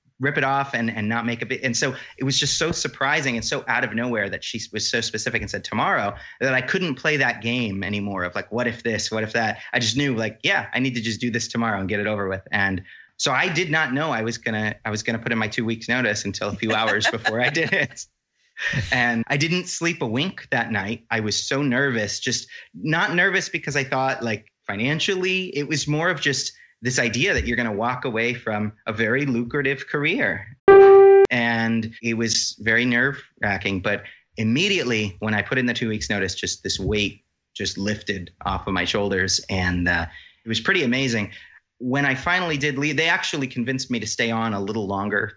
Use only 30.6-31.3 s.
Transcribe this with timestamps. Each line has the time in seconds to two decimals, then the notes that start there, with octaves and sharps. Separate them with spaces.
30.68 G4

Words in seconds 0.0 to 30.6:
rip it off and, and not make a bit. And so it was just so surprising and so out of nowhere that she was so specific and said tomorrow that I couldn't play that game anymore of like, what if this, what if that? I just knew like, yeah, I need to just do this tomorrow and get it over with. And so I did not know I was gonna I was gonna put in my two weeks notice until a few hours before I did it. And I didn't sleep a wink that night. I was so nervous, just not nervous because I thought like financially, it was more of just this idea that you're going to walk away from a very lucrative career.